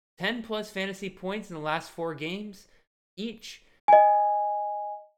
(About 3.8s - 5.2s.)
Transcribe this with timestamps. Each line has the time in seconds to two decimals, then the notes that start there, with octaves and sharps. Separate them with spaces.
3.88 D#5 G#5